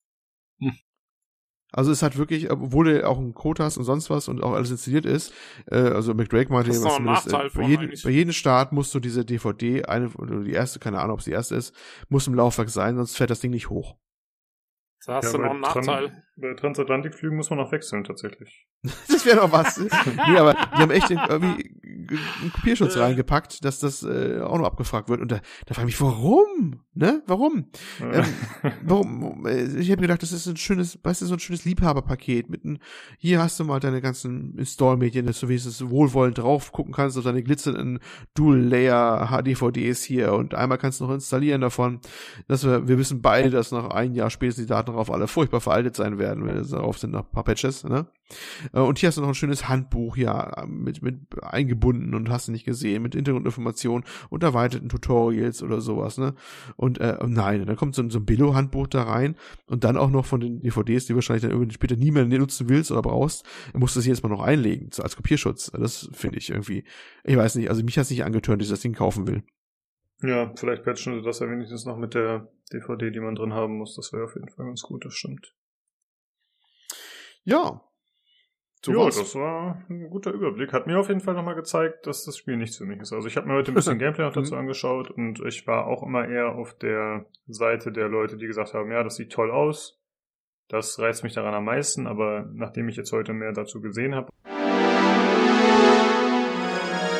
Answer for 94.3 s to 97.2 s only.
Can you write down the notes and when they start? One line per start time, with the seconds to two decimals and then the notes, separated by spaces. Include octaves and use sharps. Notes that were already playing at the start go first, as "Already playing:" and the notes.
94.44 G3 A#3 B3 D4 E4 G4
95.05 A3 B3 F#4 G#4 A4
96.14 B3
96.45 F3 F#3 F#5 G#6 D#7
96.79 D#4 A#4 F6 G#6 A#6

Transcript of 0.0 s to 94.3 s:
Hm. Also es hat wirklich, obwohl er auch ein Code hast und sonst was und auch alles installiert ist, äh, also McDrake meinte, das ist was ein äh, bei, jedem, bei jedem Start musst du diese DVD, eine oder die erste, keine Ahnung, ob es die erste ist, muss im Laufwerk sein, sonst fährt das Ding nicht hoch. Da hast ja, du noch einen Nachteil. Tran bei Transatlantikflügen muss man noch wechseln, tatsächlich. das wäre noch was. nee, aber die haben echt irgendwie einen Kopierschutz reingepackt, dass das äh, auch noch abgefragt wird. Und da, da frage ich mich, warum? Ne? Warum? ähm, warum? Äh, ich habe gedacht, das ist ein schönes, weißt du, so ein schönes Liebhaberpaket. Mit ein, hier hast du mal deine ganzen Install-Medien, dass du wenigstens wohlwollend drauf gucken kannst auf deine glitzernden Dual-Layer HDVDs hier und einmal kannst du noch installieren davon. Dass wir, wir wissen beide, dass nach ein Jahr spätestens die Daten darauf alle furchtbar veraltet sein werden, wenn es darauf sind nach ein paar Patches, ne? Äh, und hier hast du noch ein schönes Handbuch, ja, mit, mit eingebunden und hast du nicht gesehen, mit Hintergrundinformationen und erweiterten Tutorials oder sowas, ne? Und äh, nein, dann kommt so, so ein Billo-Handbuch da rein und dann auch noch von den DVDs, die wahrscheinlich dann irgendwie später nie mehr nutzen willst oder brauchst, musst du das jetzt mal noch einlegen, so als Kopierschutz. Das finde ich irgendwie, ich weiß nicht, also mich hat es nicht angetörnt, dass ich das Ding kaufen will. Ja, vielleicht patchen sie das ja wenigstens noch mit der DVD, die man drin haben muss. Das wäre auf jeden Fall ganz gut, das stimmt. Ja, so ja, das war ein guter Überblick. Hat mir auf jeden Fall nochmal gezeigt, dass das Spiel nichts für mich ist. Also ich habe mir heute ein bisschen Gameplay noch dazu mhm. angeschaut und ich war auch immer eher auf der Seite der Leute, die gesagt haben, ja, das sieht toll aus. Das reizt mich daran am meisten, aber nachdem ich jetzt heute mehr dazu gesehen habe